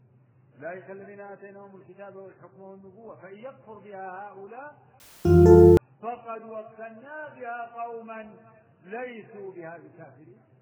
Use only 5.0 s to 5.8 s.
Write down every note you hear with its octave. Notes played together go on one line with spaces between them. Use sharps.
F2 E3 G3 F4
F4 A4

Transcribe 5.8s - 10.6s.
فقد وكلنا بها قوما ليسوا بها بكافرين.